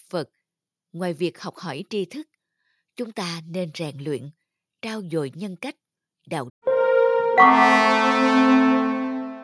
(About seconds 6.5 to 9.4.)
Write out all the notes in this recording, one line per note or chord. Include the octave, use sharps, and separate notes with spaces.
A#4 C5
A3 C4 F#5 A#5 C#6 D6 B6